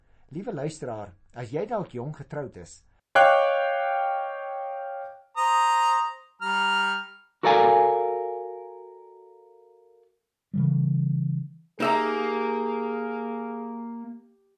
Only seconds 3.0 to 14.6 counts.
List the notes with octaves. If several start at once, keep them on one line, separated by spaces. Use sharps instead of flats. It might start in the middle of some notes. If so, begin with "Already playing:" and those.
C#5 D#5 F5 G5 D6 F#6
C5 A#5 D#6
G3 A#5 F6
F#4 A4 A#4 D5 F5 G#5
C#3 E3 G3
A#3 D#4 G4 G#4 E5 A#5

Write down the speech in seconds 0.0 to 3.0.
Liewe luisteraar, as jy dalk jong getroud is,